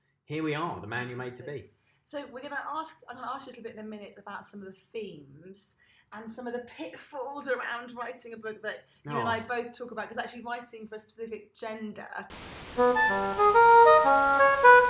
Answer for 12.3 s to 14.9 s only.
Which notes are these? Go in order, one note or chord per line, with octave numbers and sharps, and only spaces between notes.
B3
A5
G3
G#4
A#4
D#5
C#4
C#5
B4